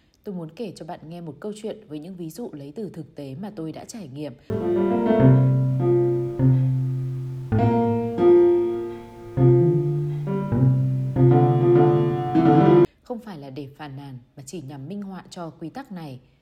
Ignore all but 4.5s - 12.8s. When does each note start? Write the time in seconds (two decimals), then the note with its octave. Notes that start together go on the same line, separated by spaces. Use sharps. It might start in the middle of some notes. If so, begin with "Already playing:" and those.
Already playing: A2 G3 A3
4.61 F3
4.76 G3
4.90 A#3
5.06 A3
5.20 C3 G3
5.80 F3
6.39 C3
7.52 A2
7.58 A#2 A#3
7.88 A2
8.18 F3
9.37 C3 F3
9.61 E3
9.68 D3
10.27 G3
10.52 A#2
10.57 C3
11.16 C3 F3
11.31 D3
11.61 F3
11.75 D3
12.35 E3
12.45 D3
12.55 E3
12.60 G3
12.65 F3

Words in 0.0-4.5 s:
Tôi muốn kể cho bạn nghe một câu chuyện với những ví dụ lấy từ thực tế mà tôi đã trải nghiệm,